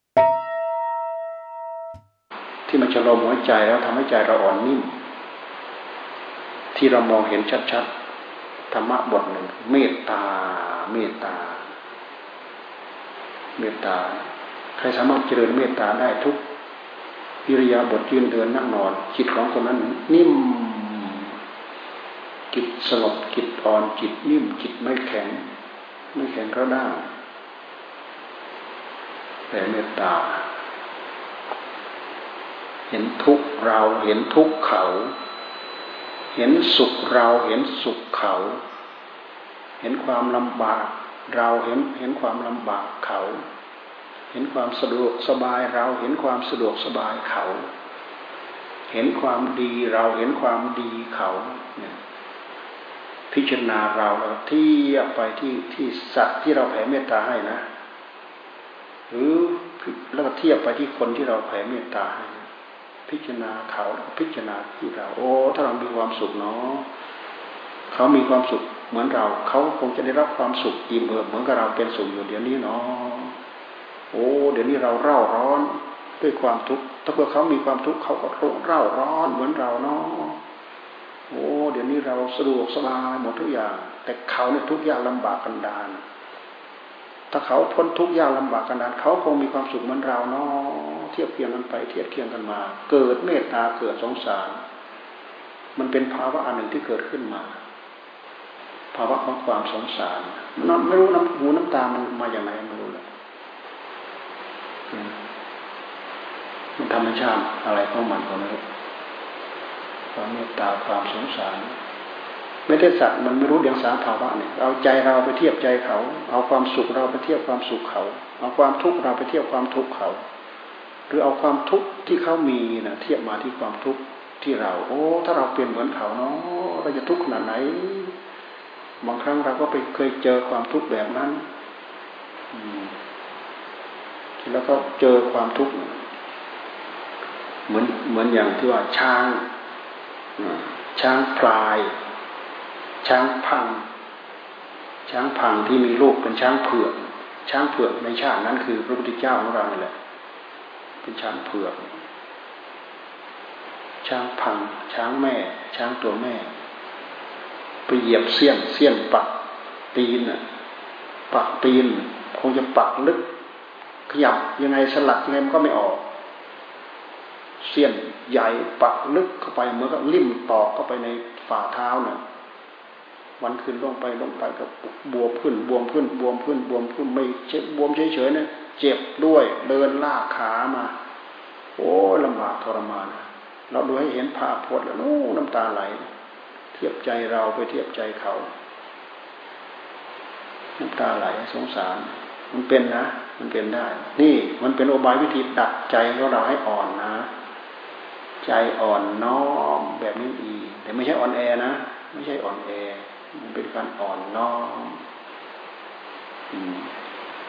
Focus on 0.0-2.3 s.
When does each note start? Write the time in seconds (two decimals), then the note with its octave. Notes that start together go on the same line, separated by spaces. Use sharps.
0.17 E5 A#5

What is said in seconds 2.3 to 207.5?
ที่มันจะลมหัวใจแล้วทำให้ใจเราอ่อนนิ่มที่เรามองเห็นชัดๆธรรมะบทหนึ่งเมตตาเมตตาเมตตาใครสามารถเจริญเมตตาได้ทุกอิริยาบถยืนเดินนั่งนอนจิตของคนนั้นนิ่มจิตสงบจิตอ่อนจิตนิ่มจิตไม่แข็งไม่แข็งกระด้แต่เมตตาเห็นทุกเราเห็นทุกเขาเห็นสุขเราเห็นสุขเขาเห็นความลำบากเราเห็นเห็นความลำบากเขาเห็นความสะดวกสบายเราเห็นความสะดวกสบายเขาเห็นความดีเราเห็นความดีเขาเนี่ยพิจารณาเราแล้วเทียบไปที่ที่สัตว์ที่เราแผ่เมตตาให้นะหรือแล้วก็เทียบไปที่คนที่เราแผ่เมตตาให้พิจารณาเขาแล้วก็พิจารณาที่เรา โอ้ ถ้าเรามีความสุขเนาะเขามีความสุขเหมือนเรา เขาคงจะได้รับความสุขอิ่มเอิบเหมือนกับเราเป็นสุขอยู่เดี๋ยวนี้เนาะโอ้เดี๋ยวนี้เราเร่าร้อนด้วยความทุกข์ถ้าเผื่อเขามีความทุกข์เขาก็เร่าร้อนเหมือนเราเนาะโอ้เดี๋ยวนี้เราสะดวกสบายหมดทุกอย่าง แต่เขาเนี่ยทุกอย่างลำบากกันดานถ้าเขาพ้นทุกอย่างลำบากกันดานเขาคงมีความสุขเหมือนเราเนาะ ทียบเคียงกันไป เทียบเคียงกันมา เกิดเมตตาเกิดสงสารมันเป็นภาวะอันหนึ่งที่เกิดขึ้นมาภาวะของความสงสารมันไม่รู้น้ำหูน้ำตามันมาอย่างไรไม่รู้เลยมันธรรมชาติอะไรของมันคนนี้ความเมตตาความสงสารไม่ได้สัตว์มันไม่รู้เดียงสาภาวะเนี่ยเอาใจเราไปเทียบใจเขาเอาความสุขเราไปเทียบความสุขเขาเอาความทุกข์เราไปเทียบความทุกข์เขาหรือเอาความทุกข์ที่เขามีนะเทียบมาที่ความทุกข์ที่เรา โอ้ ถ้าเราเปลี่ยนเหมือนเขาเนาะเราจะทุกข์ขนาดไหนบางครั้งเราก็ไปเคยเจอความทุกข์แบบนั้นแล้วก็เจอความทุกข์เหมือนเหมือนอย่างที่ว่าช้างช้างพลายช้างพังช้างพังที่มีลูกเป็นช้างเผือกช้างเผือกในชาตินั้นคือพระพุทธเจ้าของเราเนี่ยแหละเป็นช้างเผือกช้างพังช้างแม่ช้างตัวแม่ไปเหยียบเสี้ยน เสี้ยนปักตีนอะปักตีนคงจะปักลึกขยับยังไงสลักยังไงมันก็ไม่ออกเสี้ยนใหญ่ปักลึกเข้าไปเหมือนกับลิ่มตอกเข้าไปในฝ่าเท้าเนี่ยวันขึ้นลงไปลงไปก็บวมขึ้นบวมขึ้นบวมขึ้นบวมขึ้นไม่เจ็บบวมเฉยๆเนี่ยเจ็บด้วยเดินลากขามาโอ้ลำบากทรมานเราดูให้เห็นภาพพจน์แล้วนู้น้ำตาไหลเทียบใจเราไปเทียบใจเขาน้ำตาไหลสงสารมันเป็นนะมันเป็นได้นี่มันเป็นอบายวิธีดัดใจของเราให้อ่อนนะใจอ่อนน้อมแบบนี้อีแต่ไม่ใช่อ่อนแอนะไม่ใช่อ่อนแอเป็นการอ่อนน้อม